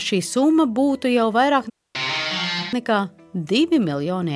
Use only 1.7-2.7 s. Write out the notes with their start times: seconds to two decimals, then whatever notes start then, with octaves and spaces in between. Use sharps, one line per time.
1.96 C3
2.10 D#3
2.31 F#3
2.37 F3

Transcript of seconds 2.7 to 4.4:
nekā 2 miljoni